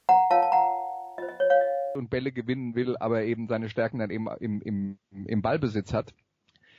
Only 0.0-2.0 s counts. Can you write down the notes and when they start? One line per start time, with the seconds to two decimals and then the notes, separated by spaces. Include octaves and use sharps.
0.09 F#5 A#5
0.31 F4 A#4 C#5 F5 A5
0.42 A5
0.52 F#5 A#5
1.18 F4 D#5
1.22 C5
1.29 D#5
1.40 C#5
1.50 C#5 F5
1.61 D#5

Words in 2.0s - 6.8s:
und Bälle gewinnen will, aber eben seine Stärken dann eben im, im, im Ballbesitz hat.